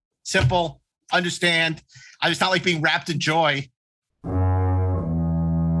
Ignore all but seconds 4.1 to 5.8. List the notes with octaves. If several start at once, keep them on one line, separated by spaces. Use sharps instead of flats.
F#2
E2